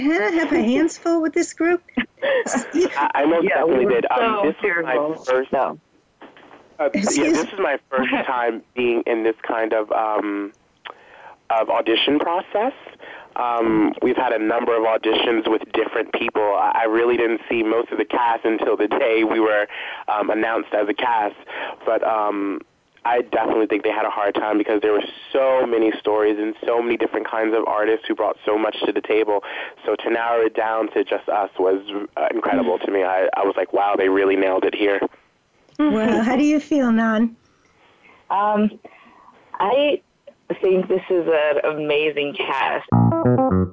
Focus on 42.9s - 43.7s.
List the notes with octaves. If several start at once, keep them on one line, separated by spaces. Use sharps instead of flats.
A#1
E4
B2
C4
F#2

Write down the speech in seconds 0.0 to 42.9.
Hannah have her hands full with this group? I, I most yeah, definitely we did. Um, this is my first. No. Uh, yeah, this is my first time being in this kind of um, of audition process. Um, we've had a number of auditions with different people. I really didn't see most of the cast until the day we were um, announced as a cast. But um, I definitely think they had a hard time because there were so many stories and so many different kinds of artists who brought so much to the table. So to narrow it down to just us was uh, incredible to me. I, I was like, wow, they really nailed it here. Well, how do you feel, Nan? Um, I think this is an amazing cast,